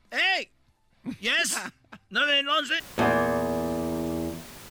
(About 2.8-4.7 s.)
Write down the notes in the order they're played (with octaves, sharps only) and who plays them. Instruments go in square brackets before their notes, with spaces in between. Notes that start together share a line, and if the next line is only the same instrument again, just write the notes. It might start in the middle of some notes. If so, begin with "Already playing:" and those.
[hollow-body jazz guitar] E2 A#2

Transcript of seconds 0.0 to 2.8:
¡Hey! Yes. No, no, no,